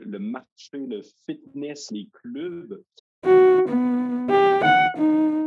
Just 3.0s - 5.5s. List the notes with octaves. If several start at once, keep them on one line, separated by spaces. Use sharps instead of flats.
F#4
B3
G4
F#5
D#4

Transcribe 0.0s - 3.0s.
le, marché, le fitness, les clubs